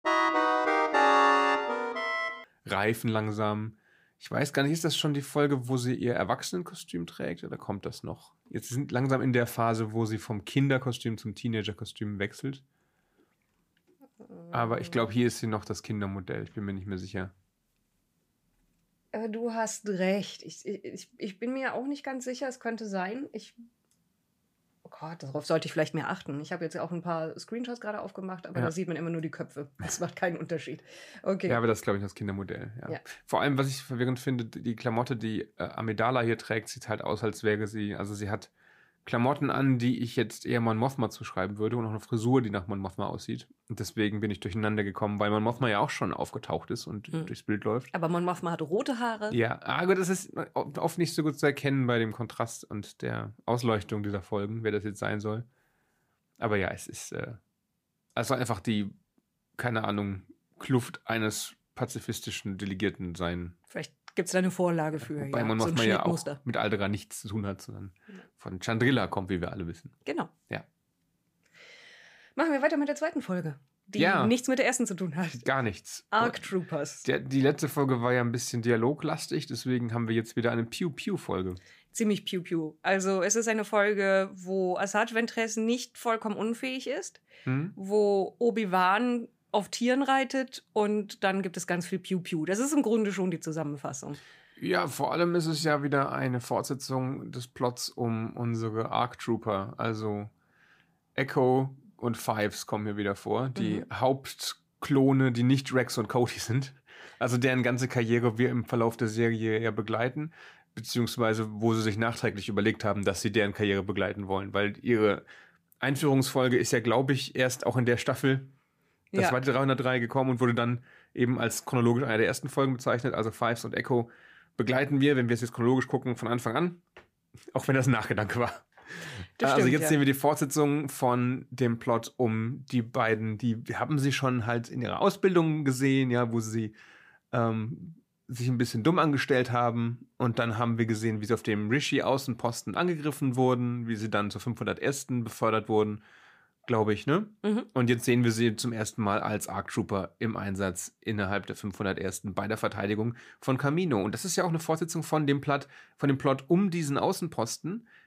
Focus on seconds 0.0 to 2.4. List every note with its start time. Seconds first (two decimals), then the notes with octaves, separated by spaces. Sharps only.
0.05 E4 F#4 D#5 E5 A#5
0.34 D#4 F#4 B4 F#5
0.66 D#4 G4 A#4 F5
0.93 C#4 F#4 G#4 D5 A5 A#5
1.69 B3 A#4
1.95 E5 C6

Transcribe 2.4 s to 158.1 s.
reifen langsam. Ich weiß gar nicht, ist das schon die Folge, wo sie ihr Erwachsenenkostüm trägt oder kommt das noch? Jetzt sind langsam in der Phase, wo sie vom Kinderkostüm zum Teenagerkostüm wechselt. Aber ich glaube, hier ist sie noch das Kindermodell. Ich bin mir nicht mehr sicher. Äh, Du hast recht. Ich, ich, ich bin mir auch nicht ganz sicher. Es könnte sein. Ich. Oh Gott, darauf sollte ich vielleicht mehr achten. Ich habe jetzt auch ein paar Screenshots gerade aufgemacht, aber Ja. da sieht man immer nur die Köpfe. Das macht keinen Unterschied. Okay. Ja, aber das ist, glaube ich, das Kindermodell. Ja. Ja. Vor allem, was ich verwirrend finde, die Klamotte, die äh, Amidala hier trägt, sieht halt aus, als wäre sie, also sie hat Klamotten an, die ich jetzt eher Mon Mothma zuschreiben würde und auch eine Frisur, die nach Mon Mothma aussieht. Und deswegen bin ich durcheinander gekommen, weil Mon Mothma ja auch schon aufgetaucht ist und Hm. durchs Bild läuft. aber Mon Mothma hat rote Haare. Ja, aber das ist oft nicht so gut zu erkennen bei dem Kontrast und der Ausleuchtung dieser Folgen, wer das jetzt sein soll. Aber ja, es ist äh, also einfach die, keine Ahnung, Kluft eines pazifistischen Delegierten sein. Vielleicht gibt es da eine Vorlage für. Wobei ja, man so ja auch mit Aldera nichts zu tun hat, sondern von Chandrilla kommt, wie wir alle wissen. Genau. Ja, Machen wir weiter mit der zweiten Folge, die Ja. nichts mit der ersten zu tun hat. gar nichts. Arc Troopers. Der, die letzte Folge war ja ein bisschen dialoglastig, deswegen haben wir jetzt wieder eine Pew-Pew-Folge. Ziemlich Pew Pew. Also es ist eine Folge, wo Asajj Ventress nicht vollkommen unfähig ist, Hm? wo Obi-Wan auf Tieren reitet und dann gibt es ganz viel Pew Pew. Das ist im Grunde schon die Zusammenfassung. Ja, vor allem ist es ja wieder eine Fortsetzung des Plots um unsere Arc Trooper. Also Echo und Fives kommen hier wieder vor. Die Hauptklone, die nicht Rex und Cody sind. Also deren ganze Karriere wir im Verlauf der Serie ja begleiten. Beziehungsweise wo sie sich nachträglich überlegt haben, dass sie deren Karriere begleiten wollen. Weil ihre Einführungsfolge ist ja, glaube ich, erst auch in der Staffel das Ja. war die 303 gekommen und wurde dann eben als chronologisch einer der ersten Folgen bezeichnet. Also Fives und Echo begleiten wir, wenn wir es jetzt chronologisch gucken, von Anfang an. Auch wenn das ein Nachgedanke war. Das also stimmt, jetzt ja. sehen wir die Fortsetzung von dem Plot um die beiden, die wir haben sie schon halt in ihrer Ausbildung gesehen, ja, wo sie ähm, sich ein bisschen dumm angestellt haben. Und dann haben wir gesehen, wie sie auf dem Rishi-Außenposten angegriffen wurden, wie sie dann zur 501. befördert wurden, glaube ich, ne? Mhm. Und jetzt sehen wir sie zum ersten Mal als Arc Trooper im Einsatz innerhalb der 501. bei der Verteidigung von Camino. Und das ist ja auch eine Fortsetzung von dem Plot, von dem Plot um diesen Außenposten,